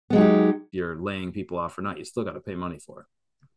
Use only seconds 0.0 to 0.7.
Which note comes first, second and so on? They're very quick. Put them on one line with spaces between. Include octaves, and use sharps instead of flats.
B3 G#3 F#3 D#4 G4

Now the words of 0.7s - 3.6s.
you're laying people off or not, you still got to pay money for it.